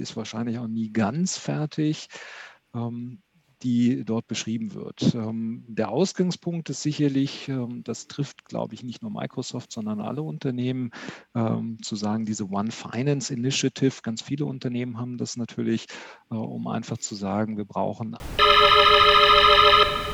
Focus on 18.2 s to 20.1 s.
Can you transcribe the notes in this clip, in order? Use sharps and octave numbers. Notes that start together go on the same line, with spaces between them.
G#4 D5 B5 C6 D#6 E6